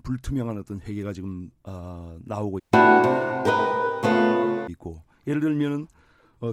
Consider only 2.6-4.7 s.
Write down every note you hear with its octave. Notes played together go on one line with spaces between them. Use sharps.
A3 B3 D4 E4 F#4 G4
C3
G4 A#4 B4 D#5
C#3 A3 B3 F4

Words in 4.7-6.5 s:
있고 예를 들면은 어,